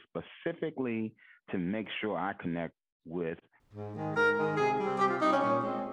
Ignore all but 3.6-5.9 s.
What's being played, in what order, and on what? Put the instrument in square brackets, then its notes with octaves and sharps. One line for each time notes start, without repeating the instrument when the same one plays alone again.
[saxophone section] G#2
D#3 G#3
G#2 A#4
D#3 G#3
C3 G#4
G3 C4
C3 G4
F4
G3 C4 D#4
C#4
A#2 C#4
G#3 C4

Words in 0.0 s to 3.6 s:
specifically to make sure I connect with